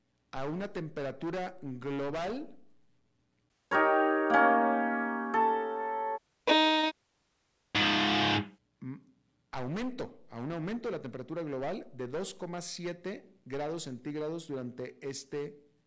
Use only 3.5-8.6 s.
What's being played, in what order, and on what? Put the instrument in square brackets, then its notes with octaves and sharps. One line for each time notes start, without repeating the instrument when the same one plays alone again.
[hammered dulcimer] D#4 G4 A#4 C#5
A#3 C#4
A4
[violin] D#4
[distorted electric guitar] G#2 F3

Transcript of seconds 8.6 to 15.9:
aumento, a un aumento de la temperatura global de 2,7 grados centígrados durante este